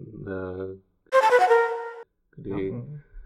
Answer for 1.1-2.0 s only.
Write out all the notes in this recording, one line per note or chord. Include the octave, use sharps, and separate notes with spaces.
C5
A5
B4
F#5
A#4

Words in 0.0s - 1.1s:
Eh,